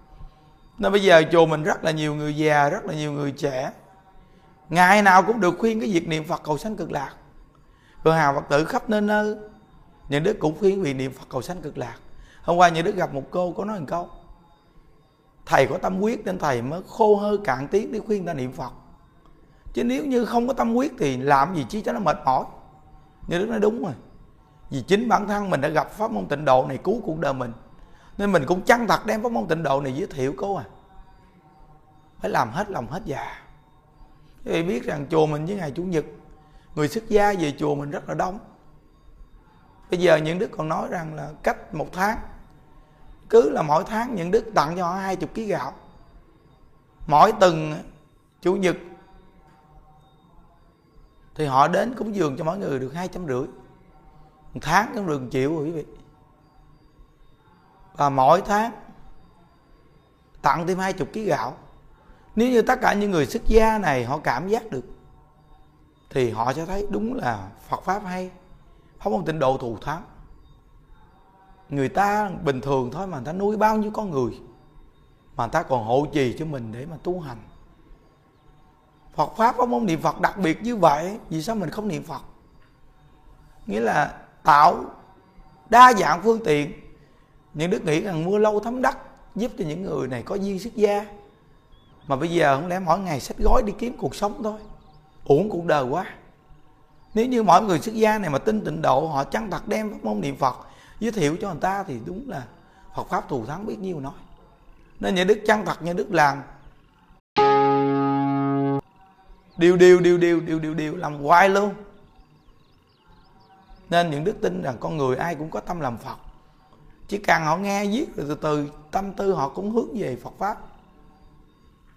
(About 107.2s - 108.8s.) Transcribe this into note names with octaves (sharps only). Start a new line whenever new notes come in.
C#3 G#4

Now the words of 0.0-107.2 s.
Nên bây giờ chùa mình rất là nhiều người già, rất là nhiều người trẻ. Ngày nào cũng được khuyên cái việc niệm phật cầu sanh cực lạc. Rồi hào phật tử khắp nơi nơi, những đứa cũng khuyên vì niệm phật cầu sanh cực lạc. Hôm qua những đứa gặp một cô có nói một câu thầy có tâm quyết nên thầy mới khô hơi cạn tiếng để khuyên ta niệm phật. Chứ nếu như không có tâm quyết thì làm gì chi cho nó mệt mỏi? Như đức nói đúng rồi. Vì chính bản thân mình đã gặp pháp môn tịnh độ này cứu cuộc đời mình, nên mình cũng chân thật đem pháp môn tịnh độ này giới thiệu cô à. Phải làm hết lòng hết dạ. Vị biết rằng chùa mình với ngày chủ nhật, người xuất gia về chùa mình rất là đông. Bây giờ những đức còn nói rằng là cách một tháng cứ là mỗi tháng những đức tặng cho họ hai chục ký gạo. Mỗi tuần, chủ nhật, thì họ đến cúng dường cho mỗi người được hai trăm rưỡi. Một tháng cũng được một triệu rồi quý vị. Và mỗi tháng tặng thêm hai chục ký gạo. Nếu như tất cả những người xuất gia này họ cảm giác được, thì họ sẽ thấy đúng là Phật pháp hay. Pháp môn tịnh độ thù thắng người ta bình thường thôi mà, người ta nuôi bao nhiêu con người mà người ta còn hộ trì cho mình để mà tu hành. Phật pháp có môn niệm Phật đặc biệt như vậy, vì sao mình không niệm Phật? Nghĩa là tạo đa dạng phương tiện. Những đức nghĩ rằng mưa lâu thấm đất giúp cho những người này có duyên xuất gia. Mà bây giờ không lẽ mỗi ngày sách gói đi kiếm cuộc sống thôi? Uổng cuộc đời quá. Nếu như mỗi người xuất gia này mà tin tịnh độ, họ chân thật đem pháp môn niệm phật giới thiệu cho người ta thì đúng là Phật pháp thù thắng biết nhiêu nói. Nên nhà đức chân thật, nhà đức làm